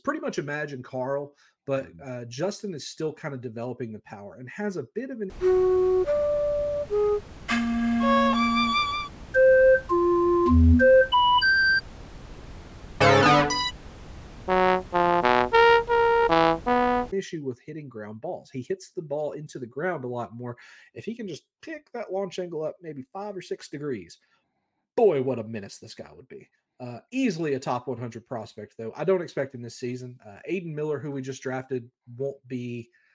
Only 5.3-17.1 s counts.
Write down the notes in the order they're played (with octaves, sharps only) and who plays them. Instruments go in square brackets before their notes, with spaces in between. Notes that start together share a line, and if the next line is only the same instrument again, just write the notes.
[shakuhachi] F#4
D5
G#4
[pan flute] A#3
[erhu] C#5
D6
[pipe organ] C5
F4
E2
C5
B5
G6
[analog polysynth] G#2 C#3 A4
D3 B3
B5
[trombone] F#3
F3
B2
A#4
A#4
E3
B3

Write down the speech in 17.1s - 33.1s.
issue with hitting ground balls. He hits the ball into the ground a lot more. If he can just pick that launch angle up maybe five or six degrees, boy, what a menace this guy would be. Uh, easily a top 100 prospect, though. I don't expect him this season. Uh, Aidan Miller, who we just drafted, won't be